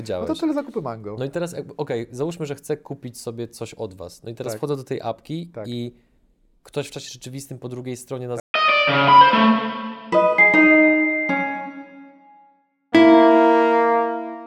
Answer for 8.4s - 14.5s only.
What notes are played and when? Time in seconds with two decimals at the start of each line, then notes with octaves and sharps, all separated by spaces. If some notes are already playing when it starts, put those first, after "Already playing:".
8.56 D#5
8.69 D5
8.89 C#3
9.08 B5
9.21 C5
9.33 A3
10.12 B4 D#5
10.38 G#4 C7
10.54 D#4 D#5
11.29 C#4
12.95 A#3 E4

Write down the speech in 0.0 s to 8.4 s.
No to telezakupy Mango. No i teraz, okej, załóżmy, że chcę kupić sobie coś od Was. No i teraz Tak. wchodzę do tej apki Tak. i ktoś w czasie rzeczywistym po drugiej stronie na Tak.